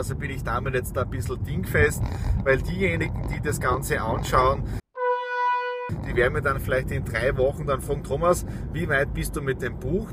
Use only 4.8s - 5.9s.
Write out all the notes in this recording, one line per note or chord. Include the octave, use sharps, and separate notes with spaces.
B4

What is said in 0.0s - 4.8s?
Also bin ich damit jetzt da ein bisschen dingfest, weil diejenigen, die das Ganze anschauen,